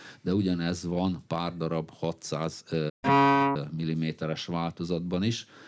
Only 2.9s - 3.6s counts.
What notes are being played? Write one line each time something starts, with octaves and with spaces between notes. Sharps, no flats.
C#3